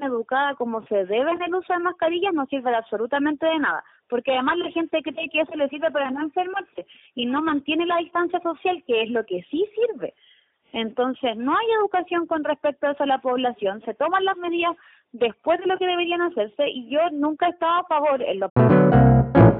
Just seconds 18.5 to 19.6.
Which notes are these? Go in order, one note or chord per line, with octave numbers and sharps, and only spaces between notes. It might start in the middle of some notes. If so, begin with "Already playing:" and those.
B2 A3
D3 F#3 B3
C2 A#3 F#5
A#1 A2 E3 F3 C#4